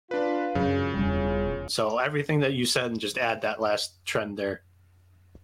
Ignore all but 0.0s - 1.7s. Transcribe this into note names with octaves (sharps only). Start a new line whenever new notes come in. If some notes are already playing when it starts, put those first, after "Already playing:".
D4 F4 B4
F#2 C#3
E1 G3 C#4 F4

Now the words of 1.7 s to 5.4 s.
So everything that you said, and just add that last trend there.